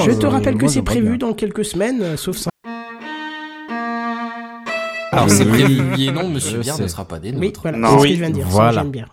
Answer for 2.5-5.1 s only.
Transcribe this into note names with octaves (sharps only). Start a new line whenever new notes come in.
A#3
D#4
A#3
E5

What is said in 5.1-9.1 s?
Alors c'est prévu, oui et non, monsieur Je Bière sais. ne sera pas des Oui, nôtres. voilà, Non. c'est ce Oui, que je viens de dire. voilà. ça, j'aime bien.